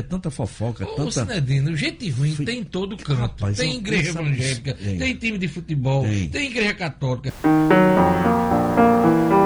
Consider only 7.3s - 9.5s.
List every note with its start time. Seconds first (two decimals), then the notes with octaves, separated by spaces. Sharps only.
7.44 D#3
7.70 F#3
7.97 F2
8.24 A#3
8.51 A#1
8.77 A#3
9.04 E3
9.31 G3